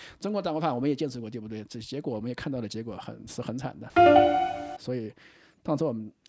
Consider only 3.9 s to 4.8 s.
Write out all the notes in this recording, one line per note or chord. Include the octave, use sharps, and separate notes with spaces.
F4
D4
F#5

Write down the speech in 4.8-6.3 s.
所以当时我们